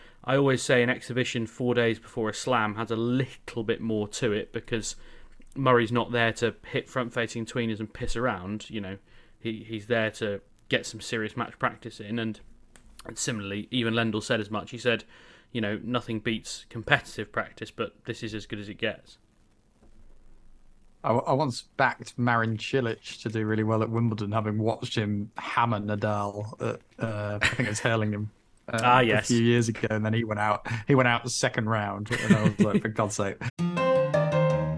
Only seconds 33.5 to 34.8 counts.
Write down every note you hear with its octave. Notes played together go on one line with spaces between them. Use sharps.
F3
C4 C5
D3
D#3 D5
D#3 C5
D#2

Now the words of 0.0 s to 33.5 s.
I always say an exhibition four days before a slam has a little bit more to it because Murray's not there to hit front facing tweeners and piss around. You know, he he's there to get some serious match practice in. And, and similarly, even Lendl said as much. He said, you know, nothing beats competitive practice, but this is as good as it gets. I, I once backed Marin Cilic to do really well at Wimbledon, having watched him hammer Nadal at uh, I think it was Hurlingham. Uh, Ah, yes. a few years ago, and then he went out. He went out the second round, and I was like, for God's sake!